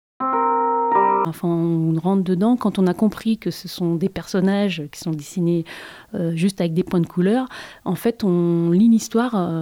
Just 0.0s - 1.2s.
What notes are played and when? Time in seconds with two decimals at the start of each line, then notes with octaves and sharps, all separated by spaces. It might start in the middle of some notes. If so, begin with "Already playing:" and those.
0.20 C4
0.33 A#4
0.91 G3 A#4